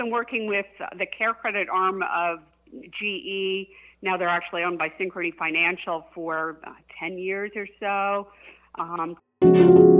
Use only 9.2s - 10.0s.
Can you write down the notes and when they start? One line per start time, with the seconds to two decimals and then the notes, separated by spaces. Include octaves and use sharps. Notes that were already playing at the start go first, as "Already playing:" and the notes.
9.42 C#3 F3 G#3 C#4 F#4
9.59 F4
9.68 F#4
9.76 G#4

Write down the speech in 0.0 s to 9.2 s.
been working with uh, the CareCredit arm of GE. Now they're actually owned by Synchrony Financial for uh, 10 years or so. Um,